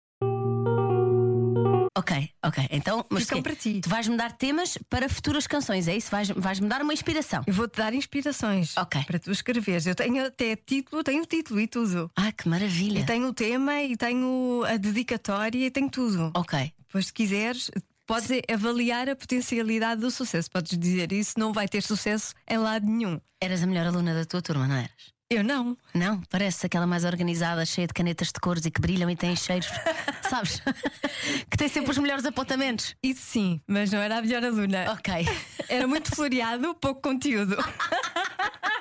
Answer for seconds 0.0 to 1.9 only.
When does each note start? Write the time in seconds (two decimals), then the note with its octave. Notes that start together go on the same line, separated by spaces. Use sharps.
0.21 A#2 G4
0.44 A#2
0.66 A#2 A#4
0.78 G4
0.89 A#2 F#4
1.11 A#2
1.34 A#2
1.56 A#2 A#4
1.65 G4
1.73 F#4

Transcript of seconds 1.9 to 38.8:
Ok, ok. Então, mas Ficam quê? para ti. Tu vais-me dar temas para futuras canções, é isso? Vais- Vais-me dar uma inspiração. Eu vou-te dar inspirações Ok. para tu escreveres. Eu tenho até título, tenho o título e tudo. Ah, que maravilha. E tenho o tema e tenho a dedicatória e tenho tudo. Ok. Depois, se quiseres, podes avaliar a potencialidade do sucesso. Podes dizer isso, não vai ter sucesso em lado nenhum. Eras a melhor aluna da tua turma, não eras? Eu não. Não, parece aquela mais organizada, cheia de canetas de cores e que brilham e tem cheiros, sabes? que tem sempre os melhores apontamentos. Isso sim, mas não era a melhor aluna. Ok. Era muito floreado, pouco conteúdo.